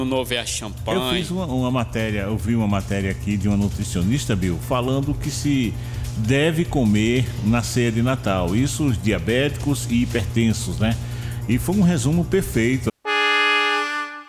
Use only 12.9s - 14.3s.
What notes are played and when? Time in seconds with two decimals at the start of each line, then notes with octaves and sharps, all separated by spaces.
13.07 D4 G#4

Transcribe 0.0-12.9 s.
novo é a Eu champanhe. fiz uma, uma matéria, eu vi uma matéria aqui de uma nutricionista, Bill, falando que se deve comer na ceia de Natal. Isso os diabéticos e hipertensos, né? E foi um resumo perfeito